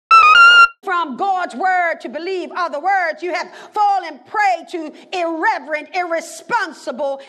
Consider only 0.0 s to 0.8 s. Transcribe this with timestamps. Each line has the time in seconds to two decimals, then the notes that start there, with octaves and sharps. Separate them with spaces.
0.11 E6
0.23 D#6
0.35 F6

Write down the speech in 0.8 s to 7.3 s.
from God's word to believe other words, you have fallen prey to irreverent, irresponsible,